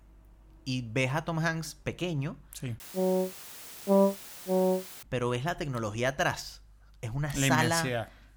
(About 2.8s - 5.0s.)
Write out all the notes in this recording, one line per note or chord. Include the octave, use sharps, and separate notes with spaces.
F#3
G3
F#3